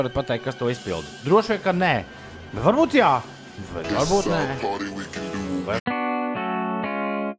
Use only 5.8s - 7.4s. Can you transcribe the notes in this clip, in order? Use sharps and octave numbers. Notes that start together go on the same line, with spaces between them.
B3 D4 F#4
F#3 A3 C#4 F#4 A4
G#3 C#4 F4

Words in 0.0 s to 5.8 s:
varat pateikt, kas to izpildīja? Droši vien, ka nē. Bet varbūt jā, vai varbūt nē. Vai